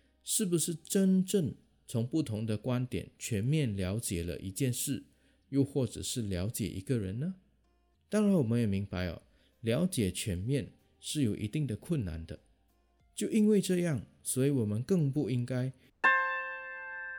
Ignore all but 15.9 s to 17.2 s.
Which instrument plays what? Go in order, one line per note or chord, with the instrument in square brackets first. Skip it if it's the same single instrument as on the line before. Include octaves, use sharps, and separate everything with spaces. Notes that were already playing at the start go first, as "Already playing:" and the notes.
[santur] C5 A5